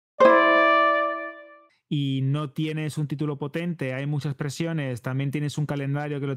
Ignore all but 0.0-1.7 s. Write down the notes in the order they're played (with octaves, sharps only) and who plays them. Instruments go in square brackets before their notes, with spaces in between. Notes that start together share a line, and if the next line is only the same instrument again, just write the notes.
[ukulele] E4 C5 [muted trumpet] D5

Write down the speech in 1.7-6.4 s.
y no tienes un título potente, hay muchas presiones, también tienes un calendario que lo